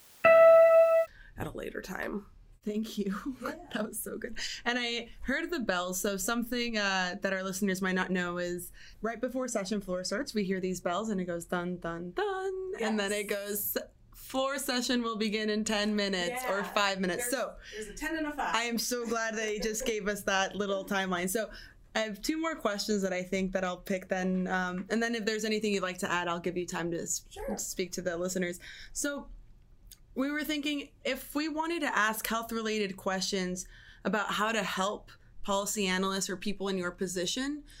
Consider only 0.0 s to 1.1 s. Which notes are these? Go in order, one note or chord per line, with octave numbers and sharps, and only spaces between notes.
E5